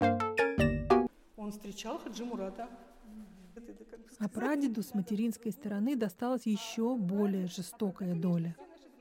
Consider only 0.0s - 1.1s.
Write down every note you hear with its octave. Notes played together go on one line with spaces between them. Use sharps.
G2 A#3 C5 F5
A4
C#4 A#4 G#6 A6 D7 D#7
G1 D#2 D5 A#6 E7
A#3 B3 F#4 G4 G#5